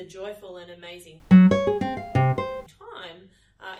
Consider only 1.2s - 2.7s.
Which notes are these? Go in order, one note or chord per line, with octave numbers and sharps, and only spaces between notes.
F#3
C#5
G#4
C4
F5
C3
C5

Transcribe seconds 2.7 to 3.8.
time, uh,